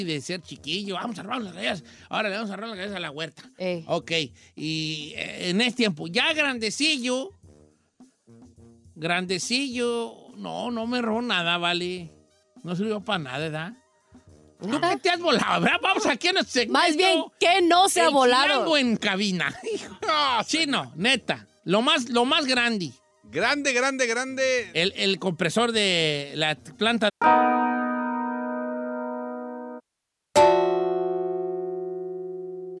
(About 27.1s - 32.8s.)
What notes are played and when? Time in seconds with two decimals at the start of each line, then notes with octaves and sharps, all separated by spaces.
27.21 B3 D#4 A#4
30.36 F3 F#4 D5 E5 A5